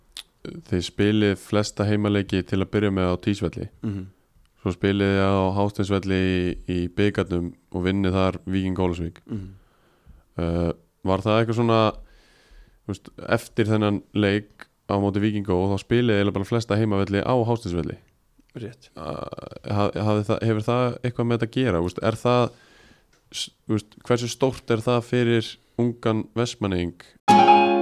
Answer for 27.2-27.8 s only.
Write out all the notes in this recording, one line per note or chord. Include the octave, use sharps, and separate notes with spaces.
G#3 C#4 F4 G#5
G5
G#5